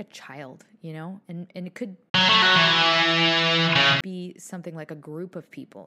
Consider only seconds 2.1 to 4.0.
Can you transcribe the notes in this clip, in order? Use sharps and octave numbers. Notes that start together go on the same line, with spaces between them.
F#3
A3
F#3
E3
C#3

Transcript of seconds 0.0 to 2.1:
a child, you know? And and it could